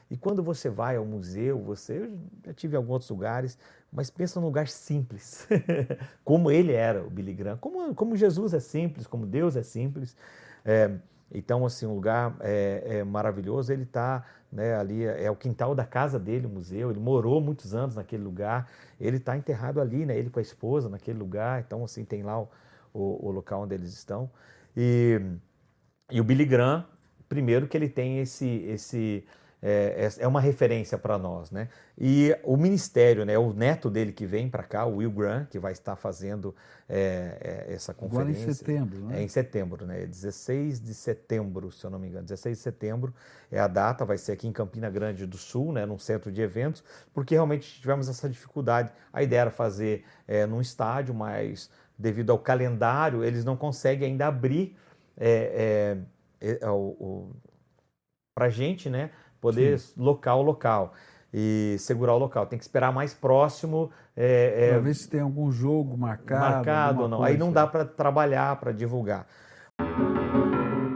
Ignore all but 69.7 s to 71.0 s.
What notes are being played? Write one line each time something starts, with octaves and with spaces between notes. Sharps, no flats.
E2
B2 G#3 C#4
E2
B2 G#3 C#4
F1
C3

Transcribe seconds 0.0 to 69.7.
E quando você vai ao museu, você, eu já tive em alguns outros lugares, mas pensa num lugar simples, como ele era, o Billy Graham, como, como Jesus é simples, como Deus é simples. É, então, assim, um lugar é, é maravilhoso. Ele está né, ali, é o quintal da casa dele, o museu. Ele morou muitos anos naquele lugar. Ele está enterrado ali, né, ele com a esposa naquele lugar. Então, assim, tem lá o, o, o local onde eles estão. E, e o Billy Graham, primeiro que ele tem esse, esse é, é, é uma referência para nós, né? E o ministério, né? O neto dele que vem para cá, o Will Grant, que vai estar fazendo é, é, essa conferência. Agora em setembro, né? É em setembro, né? 16 de setembro, se eu não me engano. 16 de setembro é a data, vai ser aqui em Campina Grande do Sul, né? Num centro de eventos, porque realmente tivemos essa dificuldade. A ideia era fazer é, num estádio, mas devido ao calendário, eles não conseguem ainda abrir é, é, é, para a gente, né, poder Sim. local local e segurar o local. Tem que esperar mais próximo. É, é, para ver se tem algum jogo marcado. Marcado ou não. Coisa. Aí não dá para trabalhar, para divulgar.